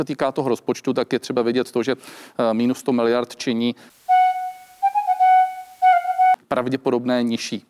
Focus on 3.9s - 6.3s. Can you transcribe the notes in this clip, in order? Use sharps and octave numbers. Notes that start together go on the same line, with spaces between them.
F#5
G5
G#5
F#5
F#5
F#5
F5
F#5
F#5